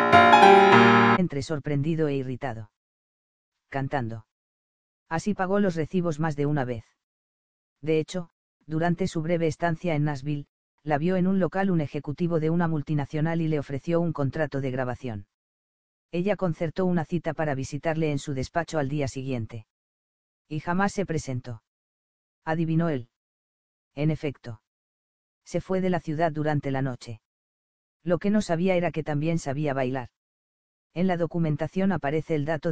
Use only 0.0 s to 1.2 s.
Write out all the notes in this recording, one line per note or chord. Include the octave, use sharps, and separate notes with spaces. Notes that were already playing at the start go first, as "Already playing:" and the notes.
Already playing: A#1
A#1 F5
G#5
G3 G5
A#2